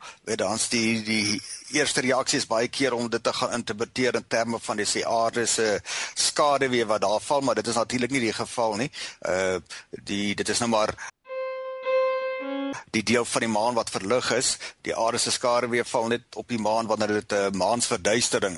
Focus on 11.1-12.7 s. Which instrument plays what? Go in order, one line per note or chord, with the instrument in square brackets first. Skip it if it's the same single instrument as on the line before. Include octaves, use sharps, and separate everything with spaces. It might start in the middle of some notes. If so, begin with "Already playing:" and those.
[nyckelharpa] C5
C5
C#4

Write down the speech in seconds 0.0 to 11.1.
weet dan's die die eerste reaksies baie keer om dit te gaan interpreteer in terme van die aarde se skade weer wat daar val, maar dit is natuurlik nie die geval nie. Uh die dit is nou maar